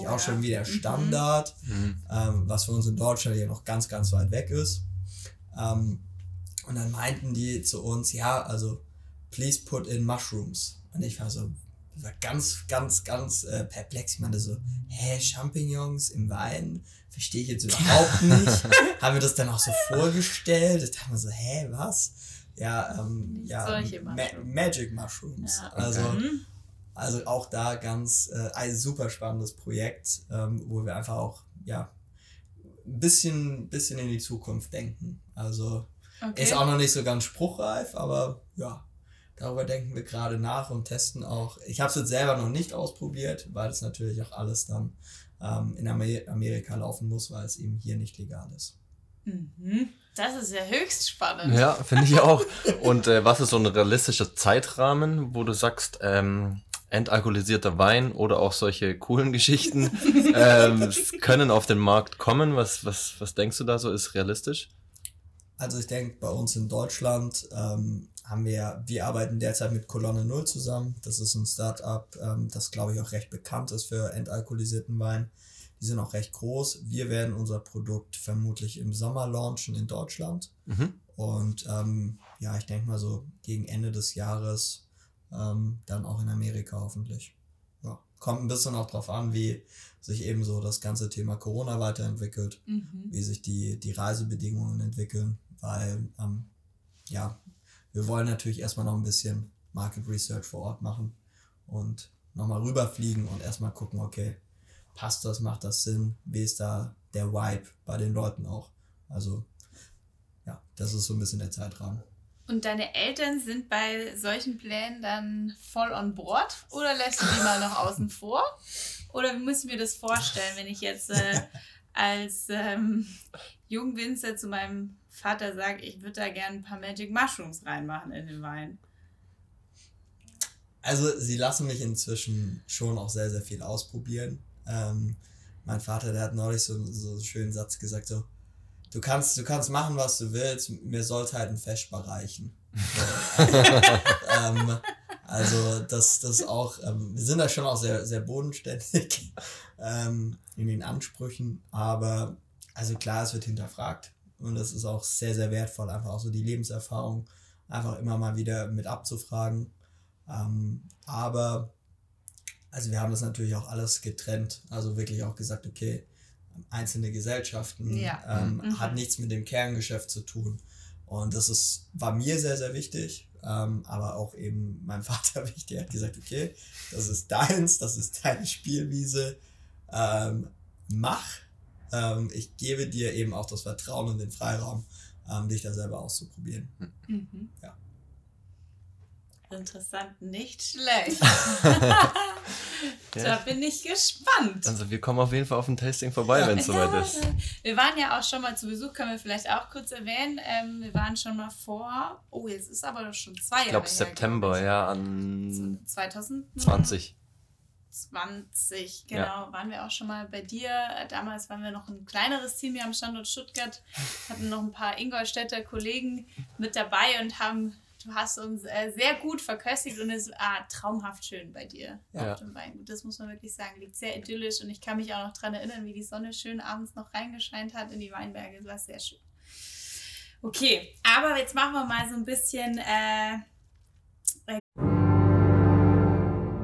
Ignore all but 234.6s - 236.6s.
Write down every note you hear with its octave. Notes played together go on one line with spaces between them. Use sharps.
A1 D2 G2 F3 G3